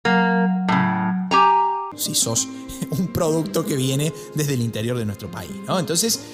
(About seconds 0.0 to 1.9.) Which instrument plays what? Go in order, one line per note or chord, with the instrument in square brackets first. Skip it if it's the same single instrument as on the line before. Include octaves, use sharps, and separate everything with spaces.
[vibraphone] F#3 [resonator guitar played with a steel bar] A#3
[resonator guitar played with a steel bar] A2 C#3
G4 G#5 A#5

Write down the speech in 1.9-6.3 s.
si sos un producto que viene desde el interior de nuestro país. Entonces,